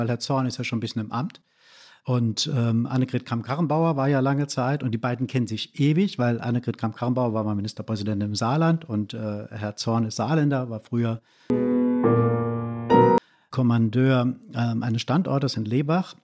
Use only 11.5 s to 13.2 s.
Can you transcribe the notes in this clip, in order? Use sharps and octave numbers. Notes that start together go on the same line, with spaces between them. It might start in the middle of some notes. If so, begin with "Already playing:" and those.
Already playing: B2 G#3 B3
A#2 A#3
B2 F#3 B3 A#4 A#5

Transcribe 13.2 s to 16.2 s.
Kommandeur ähm, eines Standortes in Lebach.